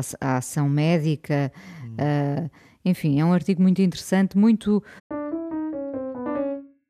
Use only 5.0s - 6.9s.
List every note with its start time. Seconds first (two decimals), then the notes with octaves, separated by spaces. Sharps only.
5.11 D4
5.31 E4
5.51 D#4
5.73 C#4
5.94 C4
6.15 B3
6.26 D4
6.35 C#4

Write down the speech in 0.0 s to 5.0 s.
ação médica. Uh, enfim, é um artigo muito interessante, muito,